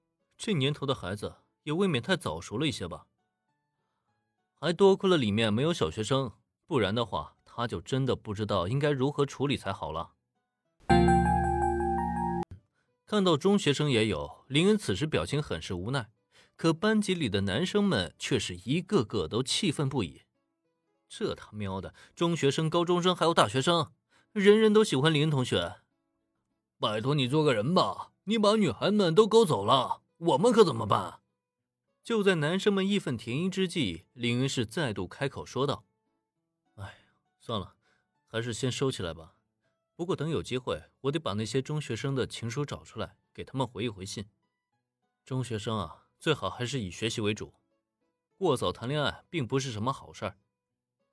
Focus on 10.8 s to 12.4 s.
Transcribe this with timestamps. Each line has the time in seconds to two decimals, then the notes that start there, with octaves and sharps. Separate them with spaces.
10.90 D2 C3 F3 A#3 F4 G5
11.08 G5
11.25 G#5
11.44 G5
11.62 G5
11.80 G#5
11.98 A#5
12.16 G#5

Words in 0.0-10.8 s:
这年头的孩子也未免太早熟了一些吧？还多亏了里面没有小学生，不然的话，他就真的不知道应该如何处理才好了。